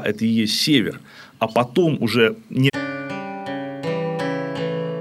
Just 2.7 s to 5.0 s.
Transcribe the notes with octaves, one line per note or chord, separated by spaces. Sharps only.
C#3 D4
G3
C#3
E3 G3
C#3 E4
E3 A3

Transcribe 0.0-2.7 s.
это и есть север, а потом уже не